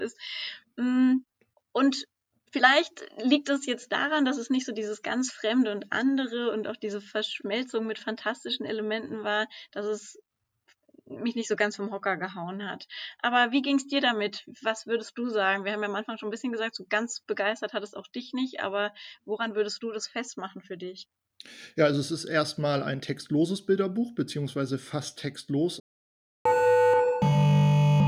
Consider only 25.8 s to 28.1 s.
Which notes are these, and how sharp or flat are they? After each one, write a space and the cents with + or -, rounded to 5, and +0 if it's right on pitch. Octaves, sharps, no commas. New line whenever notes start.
B4 +0 A5 +0
D3 +0 G3 +0 A5 +0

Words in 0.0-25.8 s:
ist. Mm, und vielleicht liegt es jetzt daran, dass es nicht so dieses ganz Fremde und andere und auch diese Verschmelzung mit fantastischen Elementen war, dass es mich nicht so ganz vom Hocker gehauen hat. Aber wie ging es dir damit? Was würdest du sagen? Wir haben ja am Anfang schon ein bisschen gesagt, so ganz begeistert hat es auch dich nicht, aber woran würdest du das festmachen für dich? Ja, also es ist erstmal ein textloses Bilderbuch, beziehungsweise fast textlos.